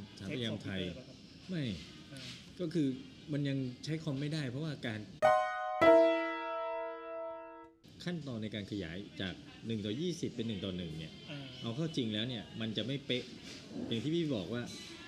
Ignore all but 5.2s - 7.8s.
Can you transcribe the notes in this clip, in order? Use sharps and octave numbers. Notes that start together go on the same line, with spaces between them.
D#5 F#5 C6
E4 A#4 E5